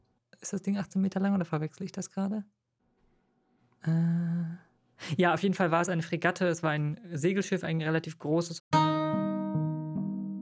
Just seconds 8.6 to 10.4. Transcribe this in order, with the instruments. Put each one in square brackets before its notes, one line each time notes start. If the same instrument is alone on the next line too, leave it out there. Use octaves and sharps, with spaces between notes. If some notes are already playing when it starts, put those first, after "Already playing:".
[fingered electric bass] D#3 [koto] D#4
[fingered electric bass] G3 B3
D#3
G3 B3